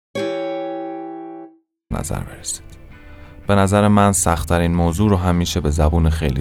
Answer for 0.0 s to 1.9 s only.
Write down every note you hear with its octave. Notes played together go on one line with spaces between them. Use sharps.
E3 G4 C#5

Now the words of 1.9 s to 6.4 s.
نظر برسید. به نظر من سختترین موضوع رو همیشه به زبون خیلی